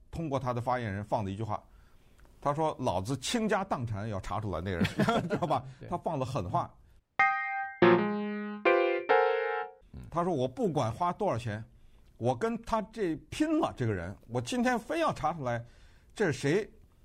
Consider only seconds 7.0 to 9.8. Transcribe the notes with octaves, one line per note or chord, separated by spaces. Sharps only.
G5 D#6 G6 A#6 C7
A#2 F3 F#3 F4
G#3
F4 G4 B4 C5 D7
A4 A#4 C5 F#5 G#5